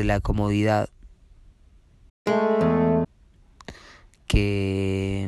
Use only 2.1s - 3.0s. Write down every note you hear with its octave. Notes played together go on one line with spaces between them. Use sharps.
G#3 A3
E2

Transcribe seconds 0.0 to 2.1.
la comodidad